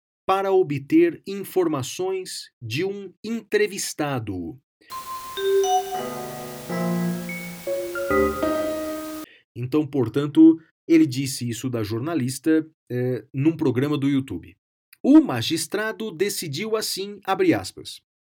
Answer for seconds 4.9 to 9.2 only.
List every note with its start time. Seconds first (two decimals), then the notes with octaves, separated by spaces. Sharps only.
4.92 C6
5.37 G4
5.64 F#5
5.95 D2 B2
6.70 A#2 F3 E4
7.29 C#7
7.67 F4 C#5
7.95 F6
8.10 D2 D4 G4 C5 D#6 B6
8.42 D#4